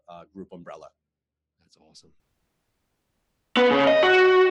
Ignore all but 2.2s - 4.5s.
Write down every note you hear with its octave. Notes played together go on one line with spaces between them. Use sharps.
B3
C#3
D#5
F#4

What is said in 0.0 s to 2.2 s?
uh, group umbrella. That's awesome.